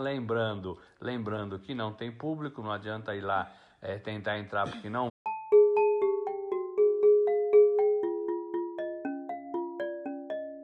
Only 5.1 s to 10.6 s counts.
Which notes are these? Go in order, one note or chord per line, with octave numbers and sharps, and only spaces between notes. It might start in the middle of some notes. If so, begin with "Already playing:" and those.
A5
G#4
A5
G4
G5
F#4
G#4
G#4
F5
G#4
G5
F4
F4
F4
D#5
C#4
F5
F4
D5
C#4
D#5